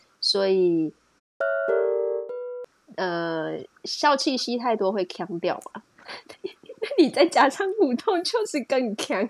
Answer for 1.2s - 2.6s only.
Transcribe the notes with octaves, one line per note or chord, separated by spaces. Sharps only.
C#5 E5 F6 F#6
G4 A4 A#4 D5
B4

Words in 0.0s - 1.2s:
所以